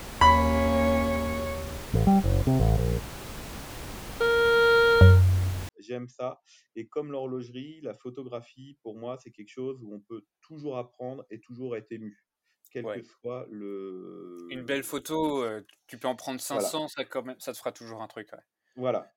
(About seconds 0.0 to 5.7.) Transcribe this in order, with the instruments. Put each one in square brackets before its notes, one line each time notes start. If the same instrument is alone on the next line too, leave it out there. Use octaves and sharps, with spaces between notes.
[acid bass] D#2 [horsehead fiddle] A#3 C#4 [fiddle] C#5 [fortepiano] B5
[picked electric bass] A1
G3
F#1
C3
A1
A#1
[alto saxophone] A#4
[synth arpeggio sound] F#2